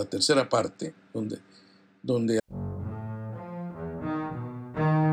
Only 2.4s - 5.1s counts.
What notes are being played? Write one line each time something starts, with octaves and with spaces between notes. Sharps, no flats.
F#1
A2
F3
E2
D#3
B2
D#3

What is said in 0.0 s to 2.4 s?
tercera parte, donde, donde